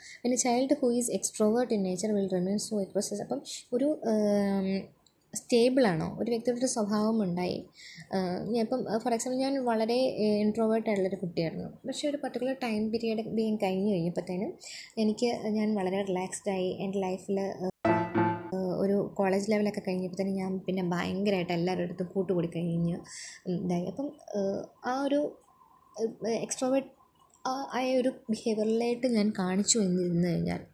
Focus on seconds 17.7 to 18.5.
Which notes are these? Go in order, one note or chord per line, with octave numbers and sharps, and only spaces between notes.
A2 F3 E5
A2 F3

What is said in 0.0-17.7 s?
പിന്നെ child who is extrovert in nature will remain so expresses അപ്പം ഒരു സ്റ്റേബിളാണോ? ഒരു വ്യക്തിയുടെ ഒരു സ്വഭാവം ഉണ്ടായി ഞാൻ ഇപ്പം ഫോർ എക്സാമ്പിൾ ഞാൻ വളരെ ഇൻട്രോവേർട്ട് ആയിട്ടുള്ളൊരു കുട്ടിയായിരുന്നു. പക്ഷേ ഒരു പർട്ടിക്കുലർ ടൈം പീരീഡ് ബീങ് കഴിഞ്ഞ് കഴിഞ്ഞപ്പോഴത്തേനും എനിക്ക് ഞാൻ വളരെ റിലാക്സ്ഡായി എന്റെ ലൈഫിൽ